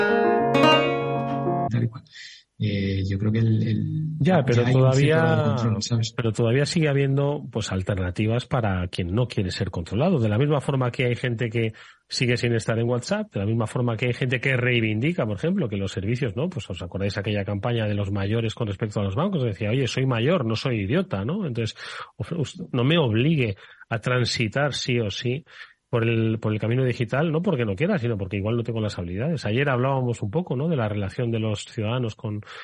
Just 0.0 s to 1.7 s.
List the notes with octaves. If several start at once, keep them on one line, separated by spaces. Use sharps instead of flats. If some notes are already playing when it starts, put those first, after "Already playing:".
Already playing: G#3 A#4
A#3
F4
C#3
C#4 A#4
D#4
A#3 C#4
F4
C#3
A#3
C#3
F3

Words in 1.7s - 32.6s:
tal y cual. Eh, yo creo que el, ya, pero todavía pero todavía sigue habiendo pues alternativas para quien no quiere ser controlado. De la misma forma que hay gente que sigue sin estar en WhatsApp de la misma forma que hay gente que reivindica por ejemplo que los servicios no pues os acordáis aquella campaña de los mayores con respecto a los bancos decía oye soy mayor no soy idiota no entonces no me obligue a transitar sí o sí por el, por el camino digital, no porque no quiera, sino porque igual no tengo las habilidades. Ayer hablábamos un poco, ¿no? De la relación de los ciudadanos con,